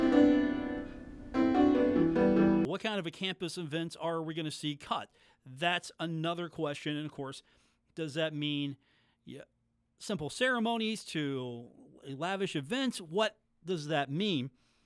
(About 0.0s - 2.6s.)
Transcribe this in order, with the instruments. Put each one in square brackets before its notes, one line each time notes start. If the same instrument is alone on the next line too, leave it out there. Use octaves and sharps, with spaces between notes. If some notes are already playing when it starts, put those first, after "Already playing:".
Already playing: [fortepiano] B3 C4 D4 E4
B3 D4
C4 E4
D4 F#4
B3 D4
E3
G3 B3
E3 G3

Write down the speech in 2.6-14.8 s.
What kind of a campus events are we going to see cut? That's another question. And of course, does that mean yeah, simple ceremonies to lavish events? What does that mean?